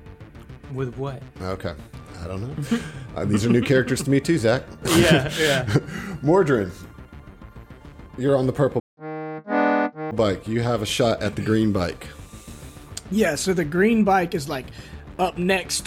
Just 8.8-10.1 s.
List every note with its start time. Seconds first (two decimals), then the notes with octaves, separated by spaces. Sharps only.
9.00 D#3
9.47 G#3 B3 D4
9.95 D#3